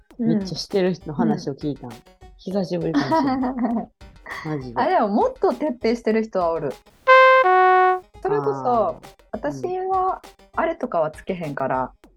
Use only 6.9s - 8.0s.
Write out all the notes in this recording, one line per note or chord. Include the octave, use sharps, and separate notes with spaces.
C5
F#4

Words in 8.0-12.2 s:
それこあそ、私は、あれとかはつけへんから、